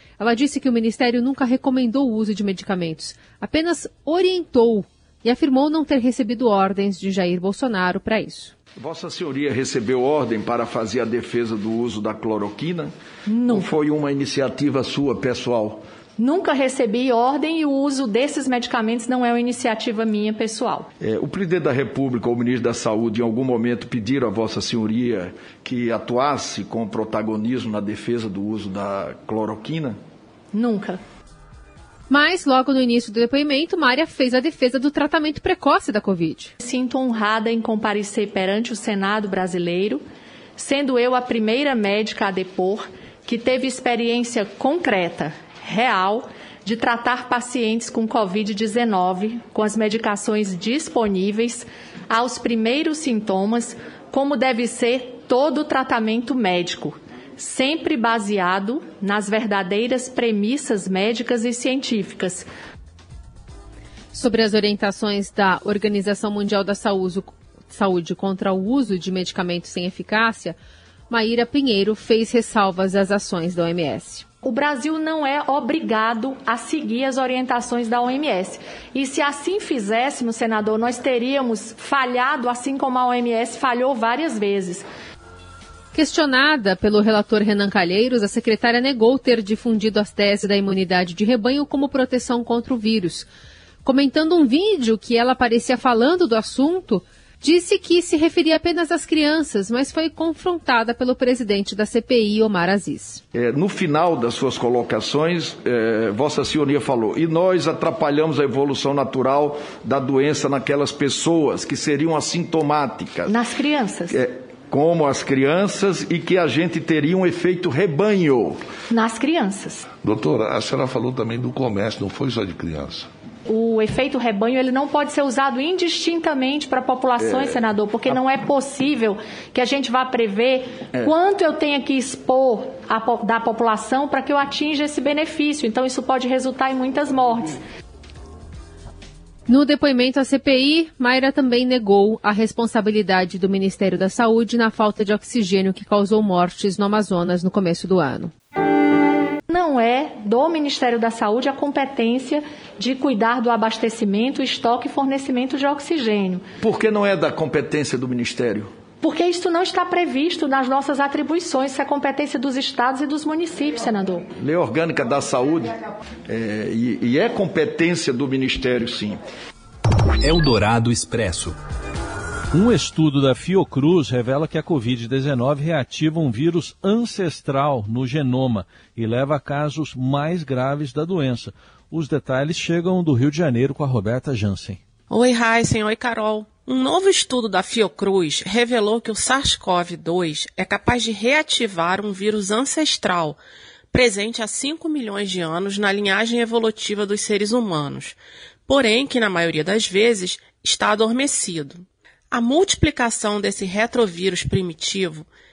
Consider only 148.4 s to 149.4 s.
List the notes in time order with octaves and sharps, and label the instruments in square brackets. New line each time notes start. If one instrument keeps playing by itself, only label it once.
[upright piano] E3 A3 G4 [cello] D4
[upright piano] E3 A3 G4